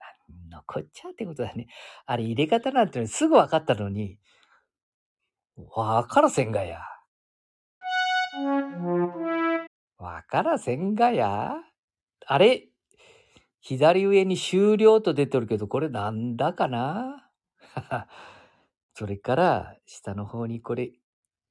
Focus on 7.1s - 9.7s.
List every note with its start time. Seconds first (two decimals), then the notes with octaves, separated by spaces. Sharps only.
7.84 F#5
8.35 C#4
8.72 F3
9.14 E4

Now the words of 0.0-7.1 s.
なんのこっちゃってことだね。あれ入れ方なんてすぐ分かったのに、わからせんがや。